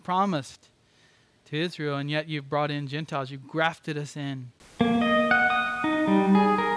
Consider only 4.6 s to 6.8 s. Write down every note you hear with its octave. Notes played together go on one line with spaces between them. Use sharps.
A#3
D#5
F#5
D#6
D#4
G3
G#4
A#4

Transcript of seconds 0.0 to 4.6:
promised to Israel, and yet you've brought in Gentiles. You've grafted us in.